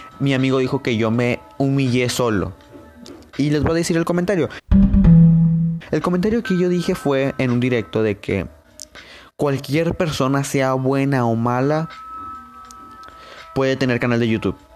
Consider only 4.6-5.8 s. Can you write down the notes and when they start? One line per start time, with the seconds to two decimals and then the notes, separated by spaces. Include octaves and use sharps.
4.71 G3
4.82 C4
4.93 G3
5.04 E3